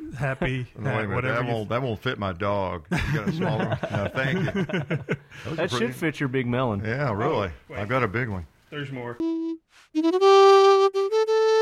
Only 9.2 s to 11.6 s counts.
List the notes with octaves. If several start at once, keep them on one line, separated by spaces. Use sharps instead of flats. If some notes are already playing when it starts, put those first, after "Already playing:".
Already playing: E4
D#4
E4
F#4
G4
G4
A4
A4